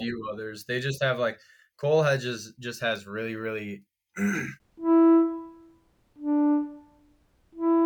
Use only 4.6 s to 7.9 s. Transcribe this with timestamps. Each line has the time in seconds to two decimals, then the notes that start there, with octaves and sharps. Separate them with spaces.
4.80 E4
6.19 D4
7.55 E4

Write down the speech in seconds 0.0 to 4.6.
a few others. They just have like Cole Hedges just has really, really,